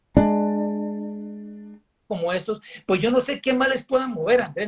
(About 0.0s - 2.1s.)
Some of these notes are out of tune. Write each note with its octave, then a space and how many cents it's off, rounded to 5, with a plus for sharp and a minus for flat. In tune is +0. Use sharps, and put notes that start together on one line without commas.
G#3 +10 D4 +20